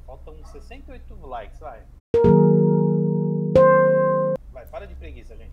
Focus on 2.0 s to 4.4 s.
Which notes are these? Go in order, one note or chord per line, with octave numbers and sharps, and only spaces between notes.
A#4
D#3 F#3 A#3 G#4
C5